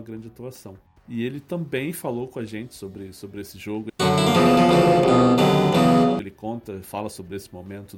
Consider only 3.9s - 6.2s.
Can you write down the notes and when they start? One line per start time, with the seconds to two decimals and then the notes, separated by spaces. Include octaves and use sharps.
4.00 F#2 D3 F#4
4.18 E4
4.27 A#3
4.35 E2 C#3 E3 F3
4.46 E3
4.57 F3
4.69 D2 C#3 E3
5.03 C2 B2
5.38 D#2 D3 F#3
5.73 E2 C#3 E3